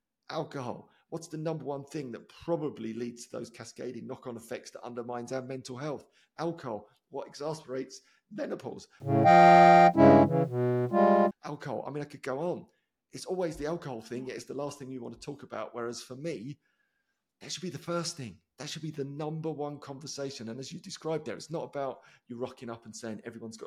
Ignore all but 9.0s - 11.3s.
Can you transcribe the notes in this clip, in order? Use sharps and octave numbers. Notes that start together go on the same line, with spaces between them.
A2 C#3
F3 D#5 F5 G5
G2 C#3 G#3 C#4 E4
C#3 E3
B2
G3 G#3 F4